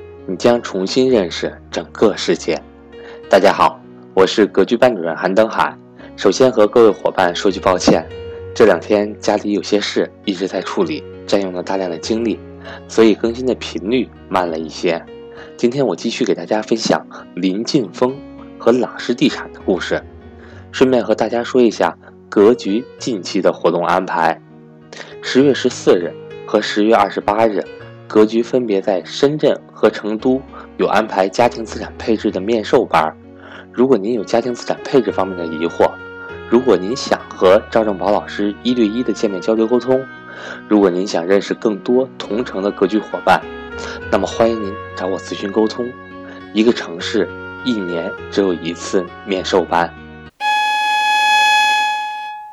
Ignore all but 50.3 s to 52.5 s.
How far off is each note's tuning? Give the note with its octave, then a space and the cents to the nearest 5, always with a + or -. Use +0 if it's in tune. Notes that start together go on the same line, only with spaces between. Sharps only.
G#5 +30